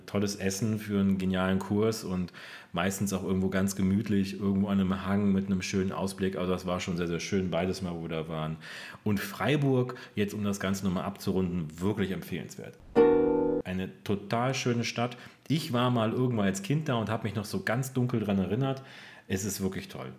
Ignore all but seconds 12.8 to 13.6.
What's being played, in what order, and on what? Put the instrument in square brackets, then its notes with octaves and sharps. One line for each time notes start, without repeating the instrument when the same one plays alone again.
[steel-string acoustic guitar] E2 B3 D4 F#4 A#4 A5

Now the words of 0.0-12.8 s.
Tolles Essen für einen genialen Kurs und meistens auch irgendwo ganz gemütlich, irgendwo an einem Hang mit einem schönen Ausblick. Also das war schon sehr, sehr schön, beides Mal, wo wir da waren. Und Freiburg, jetzt um das Ganze nochmal abzurunden, wirklich empfehlenswert.